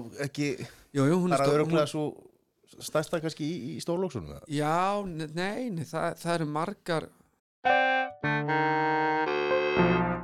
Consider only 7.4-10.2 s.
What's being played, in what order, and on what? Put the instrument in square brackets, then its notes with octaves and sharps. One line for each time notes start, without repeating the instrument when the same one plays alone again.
[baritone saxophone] C4 [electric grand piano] D5 F#5
[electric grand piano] D3 [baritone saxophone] A3
[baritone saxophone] D#3
D2
[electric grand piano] C5
B1 F3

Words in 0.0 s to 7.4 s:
ekki jú, jú, hún stór- öruglega hún- svo stærsta kannski í, í stórlóksunum eða? Já, ne- nei, nei það, það eru margar